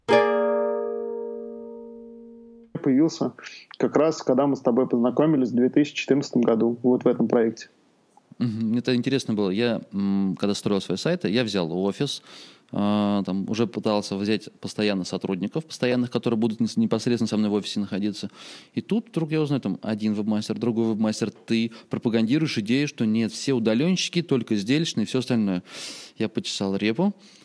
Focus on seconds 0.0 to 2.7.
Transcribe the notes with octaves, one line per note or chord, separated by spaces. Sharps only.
A#3 G#4 D5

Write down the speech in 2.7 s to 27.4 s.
появился как раз, когда мы с тобой познакомились в 2014 году, вот в этом проекте. Мне это интересно было. Я, когда строил свои сайты, я взял офис, там уже пытался взять постоянно сотрудников, постоянных, которые будут непосредственно со мной в офисе находиться. И тут вдруг я узнаю, там, один вебмастер, другой вебмастер, ты пропагандируешь идею, что нет, все удаленщики, только сделочные и все остальное. Я почесал репу,